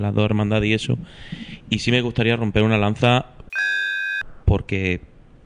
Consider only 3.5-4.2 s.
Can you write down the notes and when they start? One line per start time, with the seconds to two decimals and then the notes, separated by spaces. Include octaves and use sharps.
3.53 D#7
3.55 G6
3.58 G#6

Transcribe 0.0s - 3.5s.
las dos hermandades y eso, y sí me gustaría romper una lanza